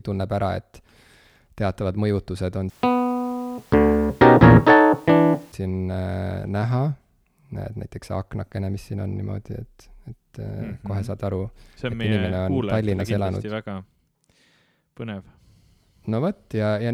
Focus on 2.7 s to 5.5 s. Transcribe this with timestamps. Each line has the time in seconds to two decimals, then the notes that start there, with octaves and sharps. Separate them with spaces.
2.83 B3
3.72 D2 D3
4.21 B2 C#4 D#4 F#4 G4 A#4
4.41 A#1 E2 A#2 C#4 A#4 C#5
4.67 D#4 A4 C#5 F#5 A5
5.08 E3 D4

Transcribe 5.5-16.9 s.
siin äh, näha. näed näiteks see aknakene, mis siin on niimoodi, et, et äh, mm -hmm. kohe saad aru. see on meie kuulajatele kindlasti väga põnev no vot, ja, ja